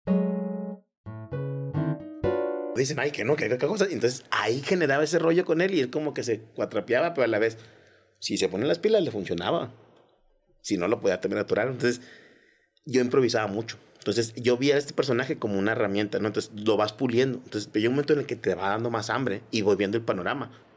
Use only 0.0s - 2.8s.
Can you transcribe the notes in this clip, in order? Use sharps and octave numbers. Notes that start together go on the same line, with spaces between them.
F#3 G#3 A3 C#5 D#5
A2
C#3 B4
D3 D#3 C4 D4 E4
D#4
D4 F4 F#4 B4 C#5 D5